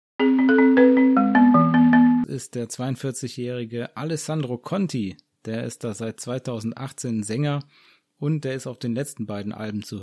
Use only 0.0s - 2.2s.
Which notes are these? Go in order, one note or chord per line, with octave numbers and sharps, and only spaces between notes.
C4 G#4
C4
A4
C4
C4 B4
C4
G#3
B3
E3
B3
B3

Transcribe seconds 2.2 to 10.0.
ist der 42-jährige Alessandro Conti. Der ist da seit 2018 Sänger und der ist auf den letzten beiden Alben zu